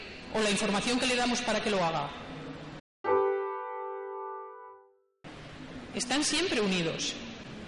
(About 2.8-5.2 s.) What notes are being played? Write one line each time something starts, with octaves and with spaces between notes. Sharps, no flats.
G4 A4 B4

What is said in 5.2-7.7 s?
Están siempre unidos.